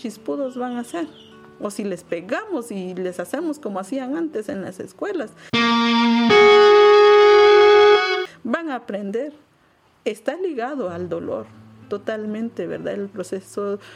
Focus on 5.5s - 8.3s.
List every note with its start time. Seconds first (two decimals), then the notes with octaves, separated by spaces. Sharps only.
5.54 A#3
6.30 F#4 G#4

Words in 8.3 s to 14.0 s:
van a aprender. Está ligado al dolor totalmente, ¿verdad? El proceso